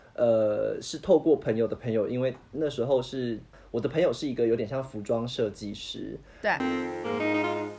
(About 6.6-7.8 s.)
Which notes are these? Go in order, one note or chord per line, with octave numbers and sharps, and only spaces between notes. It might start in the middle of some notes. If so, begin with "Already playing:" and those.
Already playing: F2 D#3 C4
G#2 F3 A#3
D#4
D#4
F4
D#4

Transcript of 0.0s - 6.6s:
呃，是透过朋友的朋友，因为那时候是我的朋友是一个有点像服装设计师，对。